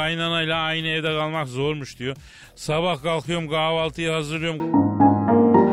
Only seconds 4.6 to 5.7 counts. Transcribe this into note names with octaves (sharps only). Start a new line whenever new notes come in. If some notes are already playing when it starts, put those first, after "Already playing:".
Already playing: E3 A#3 A#5
G#2 A#5
G#2 G#5
A#3
G3 A#5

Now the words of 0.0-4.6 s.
kaynanayla aynı evde kalmak zormuş diyor. Sabah kalkıyorum kahvaltıyı hazırlıyorum